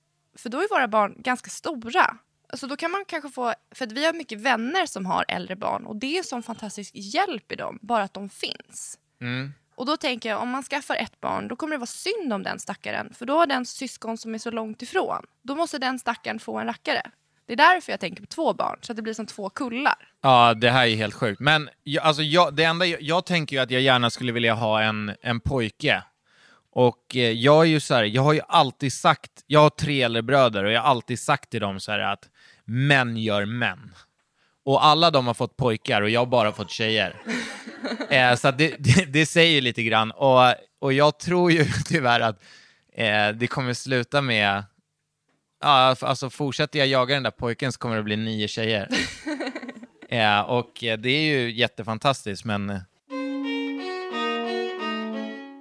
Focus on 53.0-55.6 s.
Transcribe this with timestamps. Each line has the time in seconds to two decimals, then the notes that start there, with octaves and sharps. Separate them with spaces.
53.10 C#4 C5
53.44 A#4
53.78 F#4
54.11 A#3 D#4
54.45 F#4
54.79 A3 D#4
55.13 C#4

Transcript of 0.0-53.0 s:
för då är våra barn ganska stora. Alltså då kan man kanske få, för att vi har mycket vänner som har äldre barn och det är sån fantastisk hjälp i dem, bara att de finns. Och då tänker jag, om man skaffar ett barn, då kommer det vara synd om den stackaren. För då har den syskon som är så långt ifrån. Då måste den stackaren få en rackare. Det är därför jag tänker på två barn, så att det blir som två kullar. Ja, det här är helt sjukt. Men jag, alltså jag, det enda jag, jag tänker ju att jag gärna skulle vilja ha en, en pojke. Och eh, jag är ju så här, jag har ju alltid sagt, jag har tre äldre bröder och jag har alltid sagt till dem så här att män gör män. Och alla de har fått pojkar och jag har bara fått tjejer. eh, så det, det, det säger lite grann. Och, och jag tror ju tyvärr att eh, det kommer sluta med Ja, alltså fortsätter jag jaga den där pojken så kommer det bli nio tjejer. ja, och eh, det är ju jättefantastiskt, men eh,